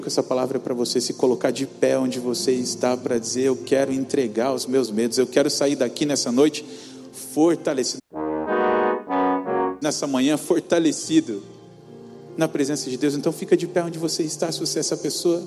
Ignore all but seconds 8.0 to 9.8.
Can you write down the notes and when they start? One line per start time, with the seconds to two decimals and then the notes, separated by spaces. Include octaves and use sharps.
8.13 D#2
8.45 G3 G#3 A#3 B3 D#4 F#4
9.07 F#2 B3
9.45 C#2 F#3 A#3